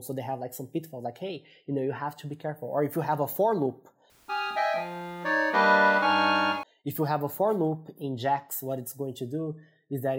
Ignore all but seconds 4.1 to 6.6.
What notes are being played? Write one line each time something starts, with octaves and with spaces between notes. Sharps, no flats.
G4 G#5 D#6 F6
D#5 E5 G5 G#5
F3
D#4 C#5 D5
G3 A#3 D4 G4 B4 D#5
G2 D4 D#4 G#5 C#6 F6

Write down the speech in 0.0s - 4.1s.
So they have like some pitfalls like, hey, you know, you have to be careful. Or if you have a for loop,